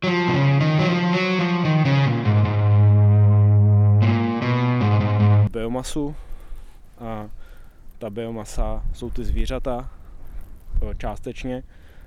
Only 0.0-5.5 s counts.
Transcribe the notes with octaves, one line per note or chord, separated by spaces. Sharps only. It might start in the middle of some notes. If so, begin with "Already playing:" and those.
F#3
F3
B2
C#3
D#3
F#3
F3
F#3
F3
D#3
C#3
A#2
G#2
G#2
A#2
B2
G#2
G#2
G#2